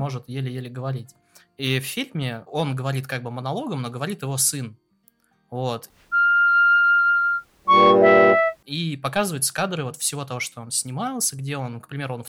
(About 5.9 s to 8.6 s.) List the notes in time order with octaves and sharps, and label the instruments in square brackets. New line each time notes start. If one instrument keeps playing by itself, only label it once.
[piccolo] F6
[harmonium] G2 A#2 G3 [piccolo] C#6
[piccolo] E5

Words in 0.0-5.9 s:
может еле-еле говорить. И в фильме он говорит как бы монологом, но говорит его сын. Вот.